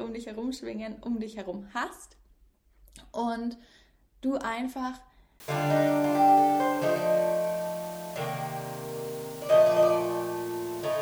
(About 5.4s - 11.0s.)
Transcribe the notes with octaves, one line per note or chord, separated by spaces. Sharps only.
D3 G3 D4 F4
D#4
F4
G4
A4
C5
F3 A3 D#4 D5
C5
D5
C3 D#3 A#3 D5
D5
A#2 F3 A3 D#5
D5
D#5
D5
A2 A3 D#4